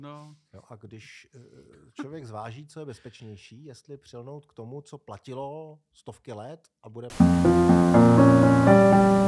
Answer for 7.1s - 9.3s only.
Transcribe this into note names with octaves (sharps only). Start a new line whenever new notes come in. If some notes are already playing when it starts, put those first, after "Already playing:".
F2
F3
F2
A#2
C#4
C#4
G3 D5
G3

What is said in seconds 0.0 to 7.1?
No, Jo, a když eh, člověk zváží, co je bezpečnější, jestli přilnout k tomu, co platilo stovky let a bude